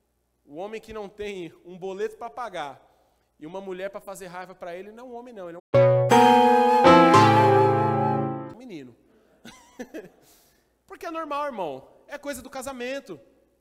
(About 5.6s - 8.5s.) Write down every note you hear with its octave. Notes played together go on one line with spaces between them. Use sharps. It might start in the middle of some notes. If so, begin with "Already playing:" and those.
B2 C#5
A#3 B3 A#4 G#5 G6
F3 C4 E4
A2 C#3 G4 C6